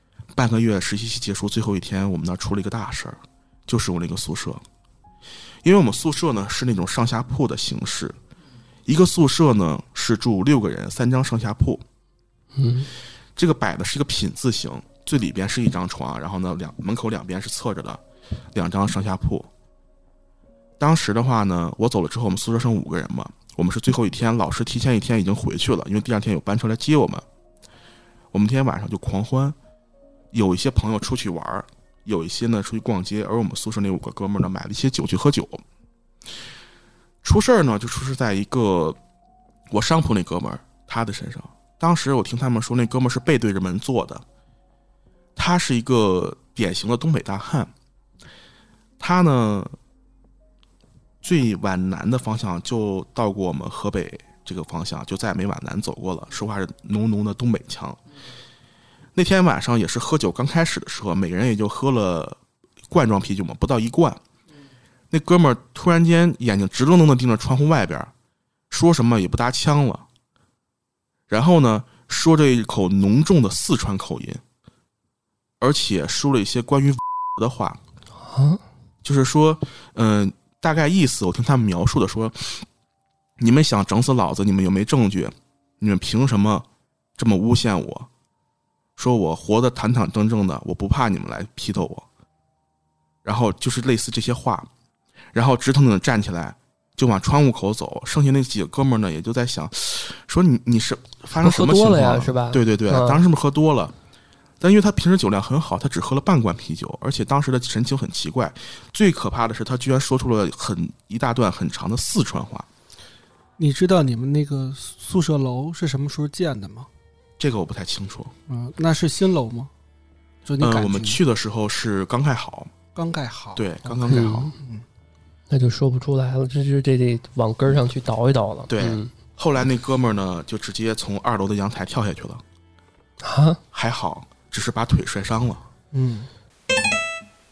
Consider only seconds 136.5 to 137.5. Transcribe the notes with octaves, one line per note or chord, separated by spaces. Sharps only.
C5
A5
G#5
E5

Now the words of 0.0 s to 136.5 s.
半个月实习期结束，最后一天，我们那儿出了一个大事儿，就是我那个宿舍，因为我们宿舍呢是那种上下铺的形式，一个宿舍呢是住六个人，三张上下铺，嗯这个摆的是一个品字形，最里边是一张床，然后呢两门口两边是侧着的两张上下铺。当时的话呢，我走了之后，我们宿舍剩五个人嘛，我们是最后一天，老师提前一天已经回去了，因为第二天有班车来接我们。我们那天晚上就狂欢，有一些朋友出去玩，有一些呢出去逛街，而我们宿舍那五个哥们呢买了一些酒去喝酒。出事儿呢就出事在一个我上铺那哥们儿他的身上。当时我听他们说，那哥们儿是背对着门坐的，他是一个典型的东北大汉。他呢最往南的方向就到过我们河北这个方向，就再也没往南走过了。说话是浓浓的东北腔。那天晚上也是喝酒刚开始的时候，每个人也就喝了罐装啤酒嘛，不到一罐。那哥们儿突然间眼睛直愣愣的盯着窗户外边，说什么也不搭腔了。然后呢，说着一口浓重的四川口音，而且说了一些关于的话，啊，就是说，嗯、大概意思我听他们描述的说，你们想整死老子，你们又没证据，你们凭什么这么诬陷我？说我活得坦坦正正的，我不怕你们来批斗我。然后就是类似这些话，然后直腾腾的站起来，就往窗户口走。剩下那几个哥们儿呢，也就在想，说你你是发生什么情况了呀是吧对对对，嗯当时是不是喝多了？但因为他平时酒量很好，他只喝了半罐啤酒，而且当时的神情很奇怪。最可怕的是，他居然说出了很一大段很长的四川话。你知道你们那个宿舍楼是什么时候建的吗？这个我不太清楚。嗯，那是新楼吗？就你嗯，我们去的时候是刚盖好，刚盖好，对，刚刚盖好。嗯，那就说不出来了，这这这得往根儿上去倒一倒了。对嗯后来那哥们儿呢，就直接从二楼的阳台跳下去了，啊，还好，只是把腿摔伤了。嗯，